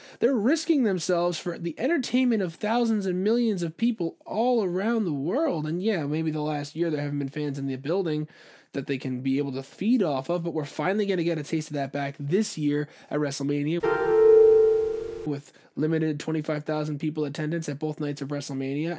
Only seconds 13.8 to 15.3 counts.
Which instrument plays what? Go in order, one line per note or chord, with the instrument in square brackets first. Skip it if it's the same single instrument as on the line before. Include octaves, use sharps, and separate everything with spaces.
[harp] F4 G4 A4 A#4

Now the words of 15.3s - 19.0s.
with limited 25,000 people attendance at both nights of WrestleMania.